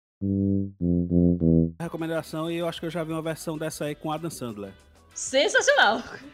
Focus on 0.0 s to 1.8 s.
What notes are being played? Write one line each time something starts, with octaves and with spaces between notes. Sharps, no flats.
G2
F2
F2
E2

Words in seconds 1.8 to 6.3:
recomendação e eu acho que eu já vi uma versão dessa aí com Adam Sandler. Sensacional!